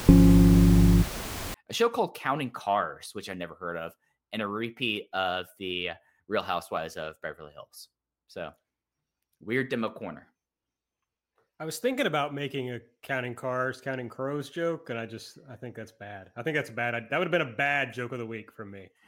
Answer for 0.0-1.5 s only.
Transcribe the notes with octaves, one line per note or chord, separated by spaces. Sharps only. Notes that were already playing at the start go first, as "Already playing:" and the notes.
G#1 F3 C#4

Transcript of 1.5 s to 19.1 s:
A show called Counting Cars, which I never heard of, and a repeat of the Real Housewives of Beverly Hills. So weird demo corner. I was thinking about making a counting cars, counting crows joke, and I just I think that's bad. I think that's bad. I, that would have been a bad joke of the week for me.